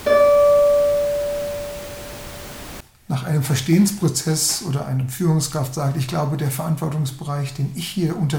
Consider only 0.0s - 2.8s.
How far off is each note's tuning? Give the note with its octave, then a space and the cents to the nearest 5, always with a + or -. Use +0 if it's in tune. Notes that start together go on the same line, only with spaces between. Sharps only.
D5 -20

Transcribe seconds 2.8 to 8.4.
nach einem Verstehensprozess oder einem Führungskraft sagt, ich glaube, der Verantwortungsbereich, den ich hier unter